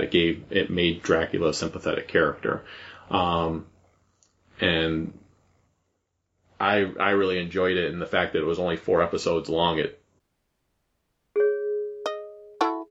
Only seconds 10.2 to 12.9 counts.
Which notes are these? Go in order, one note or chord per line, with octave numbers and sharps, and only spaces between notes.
G#4 C#5
D#5
E4 F#4 A4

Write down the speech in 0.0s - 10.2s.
It gave it made Dracula a sympathetic character, um, and I I really enjoyed it. And the fact that it was only four episodes long, it